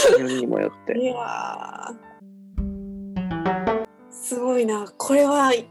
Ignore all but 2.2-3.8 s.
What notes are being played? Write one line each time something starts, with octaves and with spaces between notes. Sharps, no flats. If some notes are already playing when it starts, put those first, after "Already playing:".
Already playing: G3
G3
F#3
E3
F#3
A3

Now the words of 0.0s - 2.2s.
よりにもよって。いやー、